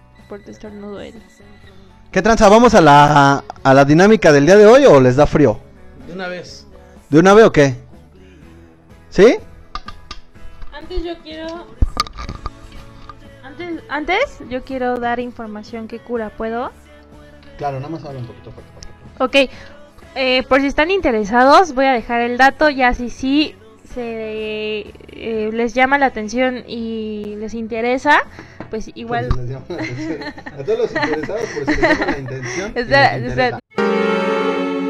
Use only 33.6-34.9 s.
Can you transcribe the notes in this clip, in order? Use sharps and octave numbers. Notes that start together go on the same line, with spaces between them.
F#3 G#3 C#4 G4 A4 A#4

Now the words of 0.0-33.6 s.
Por el estornudo él. ¿Qué tranza? ¿Vamos a la, a la dinámica del día de hoy o les da frío? De una vez. ¿De una vez o qué? ¿Sí? Antes yo quiero. Antes, antes yo quiero dar información que cura, ¿puedo? Claro, nada más habla un poquito. Ok, eh, por si están interesados, voy a dejar el dato. Ya si sí se eh, les llama la atención y les interesa, pues igual. A todos los interesados, por si les llama la intención.